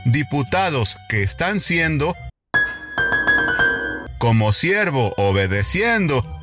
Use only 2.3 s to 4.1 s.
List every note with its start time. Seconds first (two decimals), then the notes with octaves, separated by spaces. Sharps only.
2.54 G#6
2.98 G6
3.12 G#6
3.27 G#6
3.38 G6
3.48 F#6
3.59 G6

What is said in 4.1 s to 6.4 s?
como siervo obedeciendo,